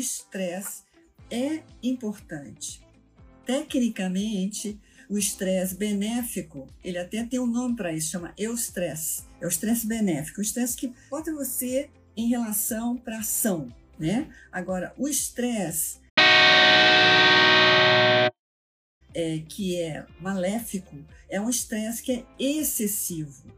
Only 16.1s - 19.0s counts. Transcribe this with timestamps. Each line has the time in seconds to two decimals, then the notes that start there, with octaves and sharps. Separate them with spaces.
16.18 D#4 F#4